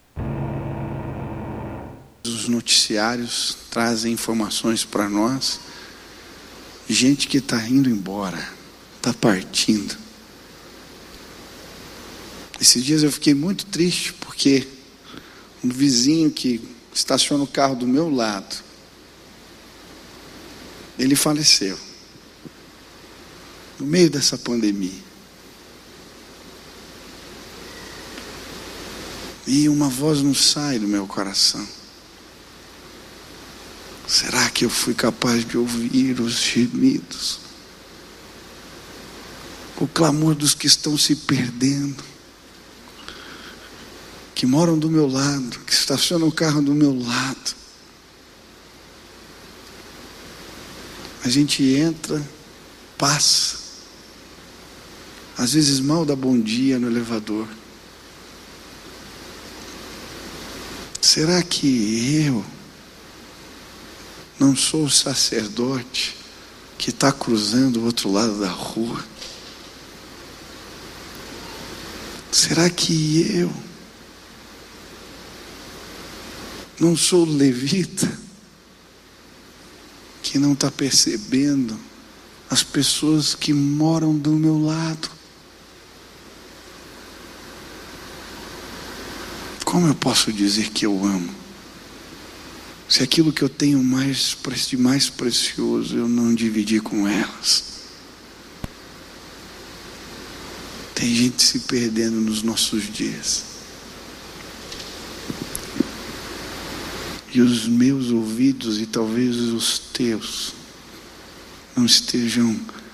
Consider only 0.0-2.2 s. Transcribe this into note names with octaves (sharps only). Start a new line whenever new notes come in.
F1 C#2 A2 C#3